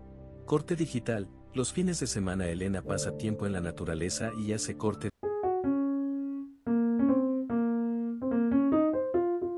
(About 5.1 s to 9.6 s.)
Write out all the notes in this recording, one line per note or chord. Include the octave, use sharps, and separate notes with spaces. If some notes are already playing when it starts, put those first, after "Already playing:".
G#4
F#4
C#4
A#3
C#4
C4
A#3
C4
A#3
C#4
D#4
C5
F4
F4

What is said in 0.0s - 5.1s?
Corte digital, los fines de semana Elena pasa tiempo en la naturaleza y hace corte